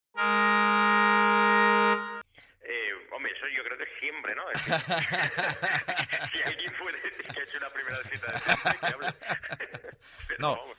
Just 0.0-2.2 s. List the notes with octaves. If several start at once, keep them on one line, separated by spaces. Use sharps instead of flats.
G#3 A#4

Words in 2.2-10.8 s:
Eh, hombre, eso yo creo que siempre, ¿no? si alguien puede decir que ha hecho una primera cita de no,